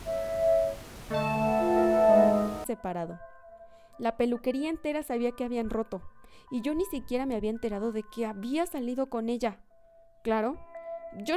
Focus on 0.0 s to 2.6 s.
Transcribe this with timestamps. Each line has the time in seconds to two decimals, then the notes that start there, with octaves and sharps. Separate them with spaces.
0.04 C#5 E5
1.10 D3 A3 D#5 A5
1.34 A4 B4 F#5
1.60 F4
1.75 E4 A#4 E5
2.09 G#3 D#4 F#4 D#5